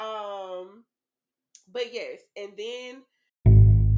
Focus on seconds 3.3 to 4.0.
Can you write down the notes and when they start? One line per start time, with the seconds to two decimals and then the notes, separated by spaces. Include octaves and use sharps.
3.46 G#1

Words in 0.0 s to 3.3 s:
um, but yes, and then